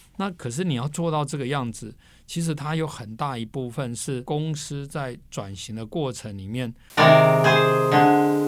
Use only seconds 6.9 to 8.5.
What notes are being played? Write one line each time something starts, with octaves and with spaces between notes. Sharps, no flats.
C3 D#3 G#3 A#4 D5
G#4 C5
D3 G#3